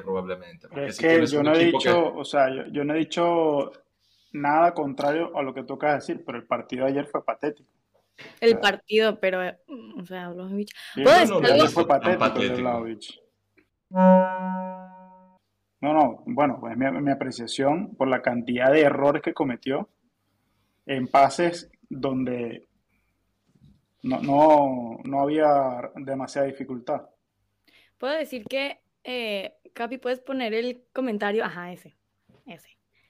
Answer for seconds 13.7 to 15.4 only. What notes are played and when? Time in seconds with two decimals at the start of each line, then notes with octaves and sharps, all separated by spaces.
13.94 F#3